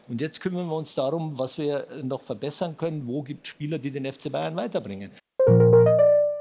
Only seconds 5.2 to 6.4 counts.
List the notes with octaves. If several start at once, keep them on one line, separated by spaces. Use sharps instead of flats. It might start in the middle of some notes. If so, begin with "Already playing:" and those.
C5
A#2 F3 A#4
A#4
A#4
D#5
D5